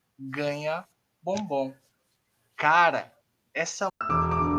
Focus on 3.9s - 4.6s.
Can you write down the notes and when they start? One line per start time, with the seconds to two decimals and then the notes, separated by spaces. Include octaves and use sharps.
4.01 E6
4.09 E1 D6
4.31 D6
4.39 D3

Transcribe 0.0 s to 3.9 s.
ganha bombom. Cara, essa